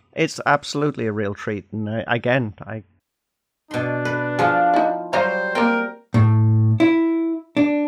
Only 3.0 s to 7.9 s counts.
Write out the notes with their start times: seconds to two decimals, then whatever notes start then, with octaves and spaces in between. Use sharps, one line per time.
3.71 B2 D4 C6
4.05 B4
4.39 F3 F4 G#4
4.74 D#4 E4
5.13 F#3 G3 C5 D#5 F5 A#5
5.55 A#3 C4 A#4 G5
6.14 A2
6.80 E4
7.57 D4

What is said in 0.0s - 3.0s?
It's absolutely a real treat, and again, I